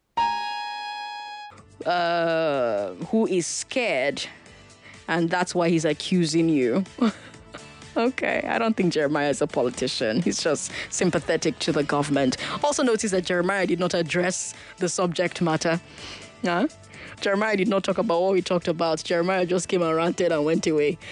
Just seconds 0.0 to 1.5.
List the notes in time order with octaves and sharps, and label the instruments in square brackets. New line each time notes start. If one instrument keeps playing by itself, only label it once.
[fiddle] G#5 [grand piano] A#5